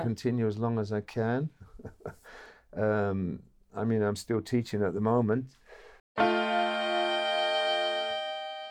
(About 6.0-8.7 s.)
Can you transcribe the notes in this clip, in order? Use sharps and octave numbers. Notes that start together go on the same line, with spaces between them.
A3 F4 D#5 G5